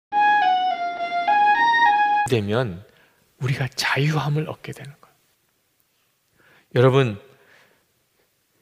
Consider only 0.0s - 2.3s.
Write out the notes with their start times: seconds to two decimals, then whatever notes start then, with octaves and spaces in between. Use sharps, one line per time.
0.14 G#5
0.42 F#5
0.70 F5
0.99 F5
1.28 G#5
1.57 A#5
1.85 G#5